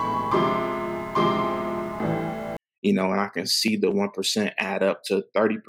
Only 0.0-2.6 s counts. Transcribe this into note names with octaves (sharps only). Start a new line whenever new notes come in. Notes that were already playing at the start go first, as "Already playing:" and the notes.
Already playing: A2 E3 G#3 B5 C#6
C3 F3 G#3 C6 D6
C3 F3 G#3 C6 D6
A2 E3 G3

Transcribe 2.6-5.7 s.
you know, and I can see the 1% add up to 30%,